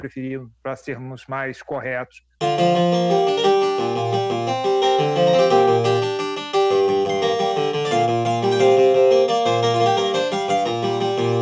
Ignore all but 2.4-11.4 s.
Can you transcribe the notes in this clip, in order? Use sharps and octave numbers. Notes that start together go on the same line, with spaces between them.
D3 F4
F3 F4
F3
A#3
G3
D4
A#4
G3 G4
D4
A#2
A#2
G3
A#2
C4
G3
C4 A#4
D3
F3
A#5
C4
G4
A#2 G4
A#2
D4 G4
D4
D4
D4
D4 G4
G2
G2
G2 C6
A#3 A#5
G3
D3
D3
D5
A#2 F5
A#2
A#2 F5
G3
G5
C3 F5
C3
C3
A#3
A#3 D5
A#2 C5
A#3 A#4
F4
A#3
G4
G2 A#4
D4 C5
G3 F5
G2 F5
A#2 A#5
G3
G3
A#2